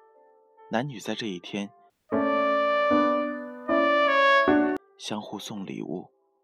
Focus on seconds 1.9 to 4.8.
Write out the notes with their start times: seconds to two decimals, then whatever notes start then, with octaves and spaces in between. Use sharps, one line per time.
2.12 A3 C#4 D5
2.91 B3 D4
3.69 C#4 E4 D5
4.08 C#5
4.48 D4 F#4